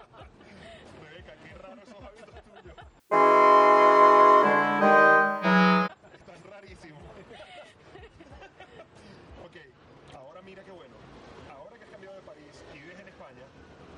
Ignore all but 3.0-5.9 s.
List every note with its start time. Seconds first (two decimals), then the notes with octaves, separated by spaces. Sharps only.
3.11 E3 G#3 C#4 F#4 C6
4.43 D3 G#3 E4
4.80 D#3 G3 G#3 D#5 G5
5.43 E3 F#3 G#3